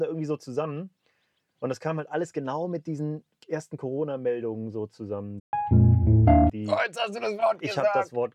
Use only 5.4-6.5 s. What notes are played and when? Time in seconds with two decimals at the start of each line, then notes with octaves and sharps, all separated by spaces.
5.53 G#5
5.71 F2 A#2 G#3
6.03 D#2 A2
6.27 D#2 D4 E5 F5